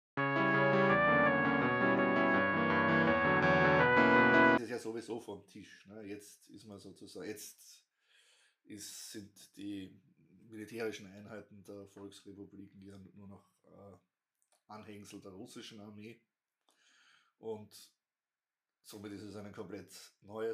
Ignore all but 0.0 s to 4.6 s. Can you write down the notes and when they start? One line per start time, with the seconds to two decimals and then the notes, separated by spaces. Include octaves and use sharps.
0.17 C#3 C#5
0.36 G3 C#4 E4
0.54 C#3
0.72 G3 C#4 E4
0.89 E2 D5
1.07 D3 A#3 C#4
1.25 E2 C#5
1.45 D3 A#3 C#4
1.62 B2
1.81 G3 C#4 E4
1.98 B2 C#5
2.16 G3 C#4 E4
2.34 G2
2.53 E3 A#3
2.70 G2
2.88 E3 A#3
3.06 E2 C#5
3.25 D3 F#3
3.42 E2 C#5
3.61 D3 F#3
3.79 B2 B4
3.97 A#3 C#4 E4
4.15 B2
4.33 A#3 C#4 E4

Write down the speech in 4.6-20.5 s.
es ja sowieso vom Tisch. Ne? Jetzt ist man sozusagen, jetzt ist, sind die militärischen Einheiten der Volksrepubliken ja nur noch äh, Anhängsel der russischen Armee. Und somit ist es eine komplett neue